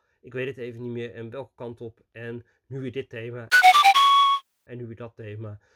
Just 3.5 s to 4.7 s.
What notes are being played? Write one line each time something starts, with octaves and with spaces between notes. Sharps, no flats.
F#6
F#5
D6
G5
C#6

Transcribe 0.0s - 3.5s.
ik weet het even niet meer en welke kant op en nu weer dit thema